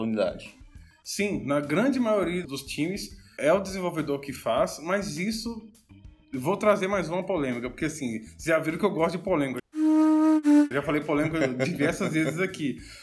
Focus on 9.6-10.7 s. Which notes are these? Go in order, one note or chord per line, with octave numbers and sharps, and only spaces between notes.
D#4
D4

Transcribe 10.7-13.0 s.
eu já falei polêmica diversas vezes aqui.